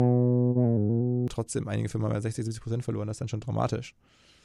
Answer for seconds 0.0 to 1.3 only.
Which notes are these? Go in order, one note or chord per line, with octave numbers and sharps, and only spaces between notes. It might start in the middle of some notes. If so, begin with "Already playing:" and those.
Already playing: B2
B2
A#2
G#2
A#2
B2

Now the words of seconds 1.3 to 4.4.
trotzdem, einige Firmen haben ja 60, 70 Prozent verloren, das ist dann schon dramatisch.